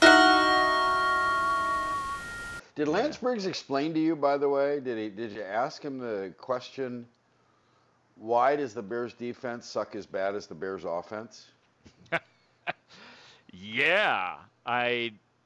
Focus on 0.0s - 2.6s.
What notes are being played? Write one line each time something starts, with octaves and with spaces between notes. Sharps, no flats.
D#4 E4 F#4 F#5 C#6 F6 A#6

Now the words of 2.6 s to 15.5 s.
did Lance Briggs explain to you, by the way? Did he? Did you ask him the question? Why does the Bears defense suck as bad as the Bears offense? Yeah, I